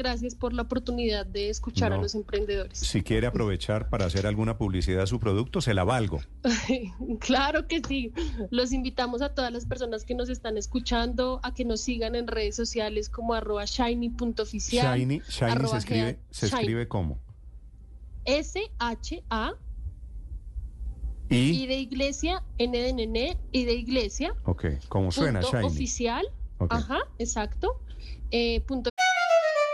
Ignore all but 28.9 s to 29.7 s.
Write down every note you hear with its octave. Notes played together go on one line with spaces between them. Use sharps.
F#5
F5
E5
D#5
D5